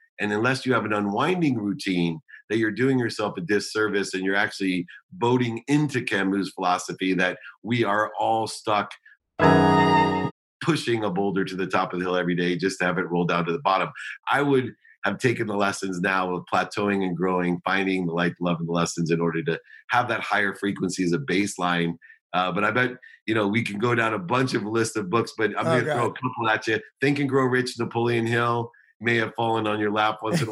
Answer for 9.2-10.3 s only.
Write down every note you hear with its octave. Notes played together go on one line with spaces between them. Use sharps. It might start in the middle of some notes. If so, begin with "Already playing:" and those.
G#1 F#2 G#4 B4 E5 A#5 G#6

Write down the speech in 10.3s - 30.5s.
pushing a boulder to the top of the hill every day just to have it roll down to the bottom. I would have taken the lessons now of plateauing and growing, finding the light, love, and the lessons in order to have that higher frequency as a baseline. Uh, but I bet you know we can go down a bunch of list of books, but I'm Oh, going to God. throw a couple at you. Think and Grow Rich, Napoleon Hill may have fallen on your lap once in a